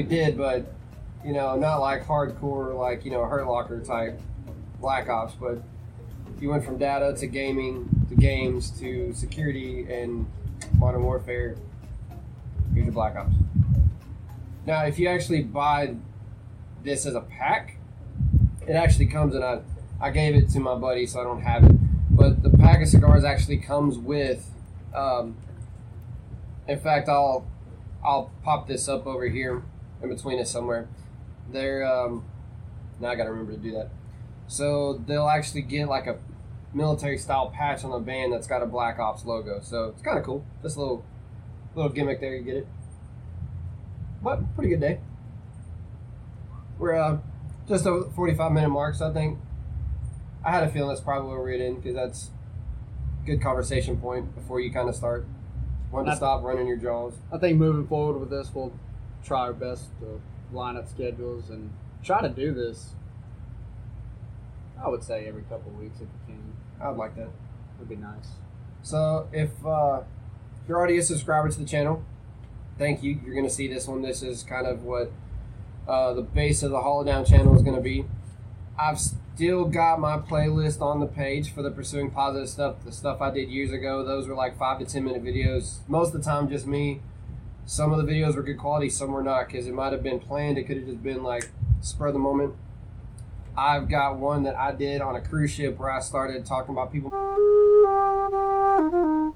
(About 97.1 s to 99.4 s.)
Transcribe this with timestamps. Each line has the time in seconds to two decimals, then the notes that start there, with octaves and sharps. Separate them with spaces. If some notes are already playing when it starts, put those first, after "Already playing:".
Already playing: G4
97.36 G#4
97.83 G4
98.30 G4
98.78 D#4
98.90 F4
99.03 D#4